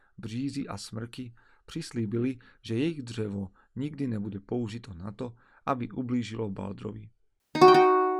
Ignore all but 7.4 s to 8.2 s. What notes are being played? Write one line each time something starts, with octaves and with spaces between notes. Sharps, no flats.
D#4
F#4
G5
F#4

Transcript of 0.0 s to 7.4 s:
břízy a smrky přislíbili, že jejich dřevo nikdy nebude použito na to, aby ublížilo Baldrovi.